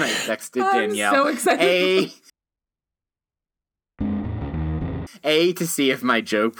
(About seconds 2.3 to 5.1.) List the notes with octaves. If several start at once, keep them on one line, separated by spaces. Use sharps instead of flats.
F2 G#3 D4
E2 A2
C#2
D#2
A1 F2 C#3 E3